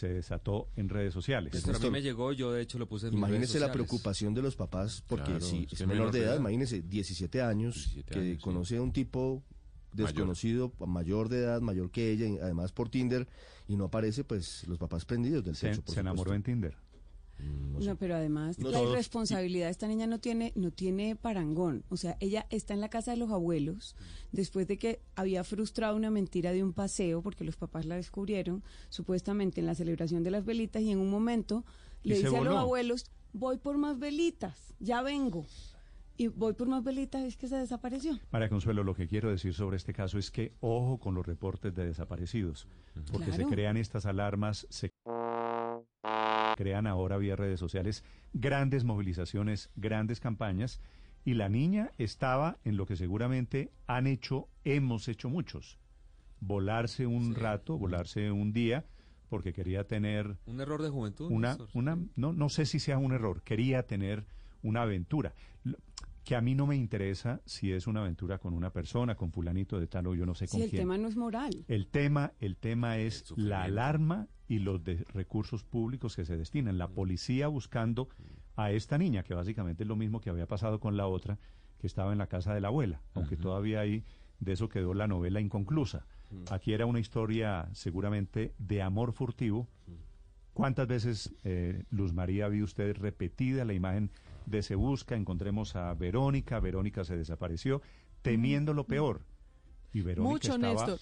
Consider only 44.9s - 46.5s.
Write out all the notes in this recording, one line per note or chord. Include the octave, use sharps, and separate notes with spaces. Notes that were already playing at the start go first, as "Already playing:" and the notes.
A#2
A2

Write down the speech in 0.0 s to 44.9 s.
se desató en redes sociales. Pero a mí me llegó, yo de hecho lo puse en Imagínese la preocupación de los papás porque si es menor de edad, imagínese 17 años que conoce a un tipo desconocido, mayor. de edad, mayor que ella, además por Tinder, y no aparece, pues los papás prendidos del sexo. Se, enamoró en Tinder. Mm, no, pero además la irresponsabilidad de esta niña no tiene no tiene parangón. O sea, ella está en la casa de los abuelos después de que había frustrado una mentira de un paseo porque los papás la descubrieron supuestamente en la celebración de las velitas y en un momento le dice a los abuelos voy por más velitas, ya vengo y voy por más velitas, es que se desapareció. María Consuelo, lo que quiero decir sobre este caso es que ojo con los reportes de desaparecidos, porque se crean estas alarmas, se